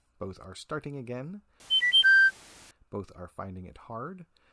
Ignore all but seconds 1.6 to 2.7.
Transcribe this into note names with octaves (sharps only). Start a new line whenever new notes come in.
G7
B6
G7
G6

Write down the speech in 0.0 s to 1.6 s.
Both are starting again.